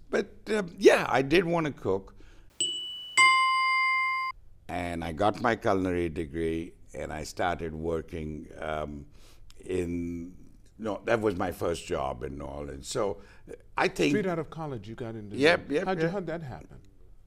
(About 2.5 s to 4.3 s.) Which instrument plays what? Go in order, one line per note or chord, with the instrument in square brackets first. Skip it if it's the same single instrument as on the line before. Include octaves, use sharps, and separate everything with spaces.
[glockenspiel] F#7
[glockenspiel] C6 F#7 [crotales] C7